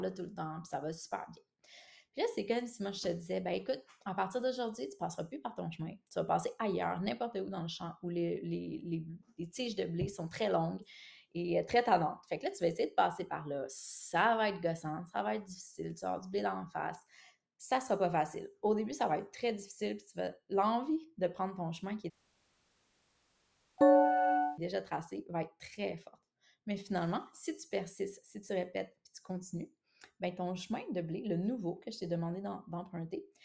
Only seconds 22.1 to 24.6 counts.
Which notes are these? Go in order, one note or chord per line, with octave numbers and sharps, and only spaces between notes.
D4 C#5 F#5 A5